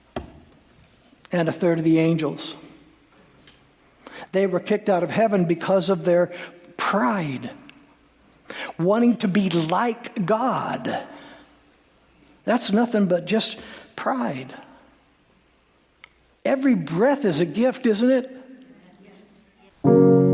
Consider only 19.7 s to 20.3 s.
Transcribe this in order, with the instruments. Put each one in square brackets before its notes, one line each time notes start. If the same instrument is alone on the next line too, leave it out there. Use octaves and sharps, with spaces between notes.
[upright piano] C#3 F#3 A#3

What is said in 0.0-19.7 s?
and a third of the angels. They were kicked out of heaven because of their pride, wanting to be like God. That's nothing but just pride. Every breath is a gift, isn't it?